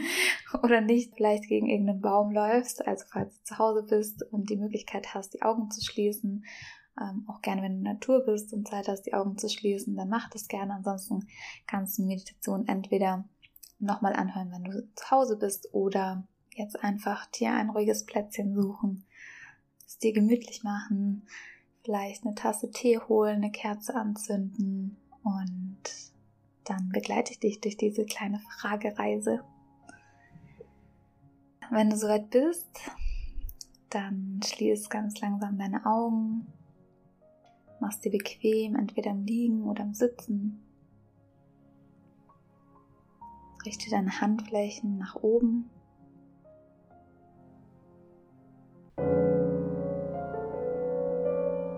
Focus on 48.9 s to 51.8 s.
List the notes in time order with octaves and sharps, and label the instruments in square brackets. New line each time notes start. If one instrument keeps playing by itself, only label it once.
[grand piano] F2 D3 G#3 C#4 B4
B4
C#5
F5
A4
B4
B4
C#5
B4
D5
C#5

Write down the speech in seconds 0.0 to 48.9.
oder nicht vielleicht gegen irgendeinen Baum läufst, also falls du zu Hause bist und die Möglichkeit hast, die Augen zu schließen, ähm, auch gerne, wenn du in der Natur bist und Zeit hast, die Augen zu schließen, dann mach das gerne. Ansonsten kannst du Meditation entweder nochmal anhören, wenn du zu Hause bist oder jetzt einfach dir ein ruhiges Plätzchen suchen, es dir gemütlich machen, vielleicht eine Tasse Tee holen, eine Kerze anzünden und dann begleite ich dich durch diese kleine Fragereise. Wenn du soweit bist, dann schließ ganz langsam deine Augen, machst dir bequem, entweder im Liegen oder im Sitzen. Richte deine Handflächen nach oben